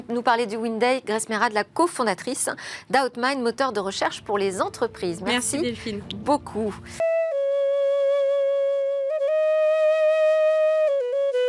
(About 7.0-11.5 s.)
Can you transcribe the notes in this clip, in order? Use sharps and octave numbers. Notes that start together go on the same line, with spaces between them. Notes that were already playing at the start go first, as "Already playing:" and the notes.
Already playing: E5
C#5
D#5
C#5
D#5
C#5
B4
C#5
B4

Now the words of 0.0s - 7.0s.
nous parler du Winday. Grace Merad, la cofondatrice d'Outmind, moteur de recherche pour les entreprises. Merci, Delphine. Beaucoup.